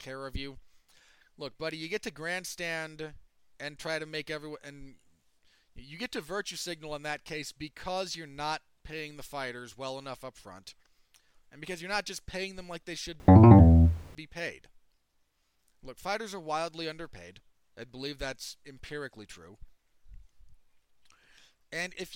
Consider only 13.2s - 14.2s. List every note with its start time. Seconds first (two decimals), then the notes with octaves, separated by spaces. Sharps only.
13.28 F#2
13.36 A2
13.43 A#2
13.51 G2
13.59 E2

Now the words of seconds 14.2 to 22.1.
be paid. Look, fighters are wildly underpaid. I believe that's empirically true. And if